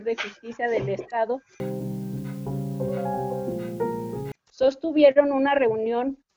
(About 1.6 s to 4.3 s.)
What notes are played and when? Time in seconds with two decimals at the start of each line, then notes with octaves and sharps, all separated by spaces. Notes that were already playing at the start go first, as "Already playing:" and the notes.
Already playing: C3 D#3 G3 C5
1.80 C3 D#3 G3
2.13 C#3 G3
2.46 C#3 G3
2.80 C3 G3 C5
2.88 C#5
2.97 F5
3.05 G#5
3.13 C3 G3 G5
3.30 C5
3.47 A#2 F3 G#3
3.80 A#2 F3 G#3 A#4
4.13 C#3 G#4